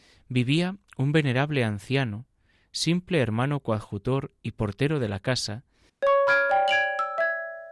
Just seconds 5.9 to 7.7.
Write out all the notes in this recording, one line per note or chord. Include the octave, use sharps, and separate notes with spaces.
C#5 C#6
B5 F6 G#6 D7
D5 G5
G#6 D7 F7 F#7
E6
E5 G#6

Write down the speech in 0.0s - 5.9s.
vivía un venerable anciano, simple hermano coadjutor y portero de la casa,